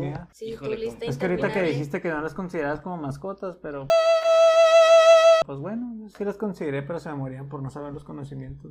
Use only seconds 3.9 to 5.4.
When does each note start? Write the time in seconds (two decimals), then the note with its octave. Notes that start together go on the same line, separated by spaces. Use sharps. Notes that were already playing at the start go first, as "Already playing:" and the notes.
Already playing: E5
4.26 E5